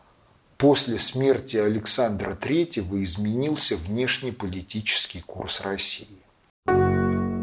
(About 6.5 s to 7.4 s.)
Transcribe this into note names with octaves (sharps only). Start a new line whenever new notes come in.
F#1 F#4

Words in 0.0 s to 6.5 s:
После смерти Александра III изменился внешнеполитический курс России.